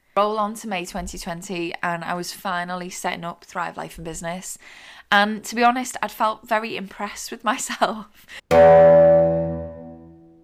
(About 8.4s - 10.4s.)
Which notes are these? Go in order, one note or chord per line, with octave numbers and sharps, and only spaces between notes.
E2